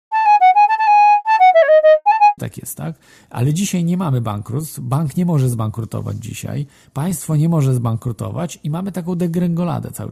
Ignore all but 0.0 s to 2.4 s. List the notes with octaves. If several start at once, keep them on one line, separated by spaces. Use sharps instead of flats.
A5
G#5
F#5
G#5
A5
A5
G#5
A5
F#5
E5
C#5
D#5
D#5
G#5
A5
G#5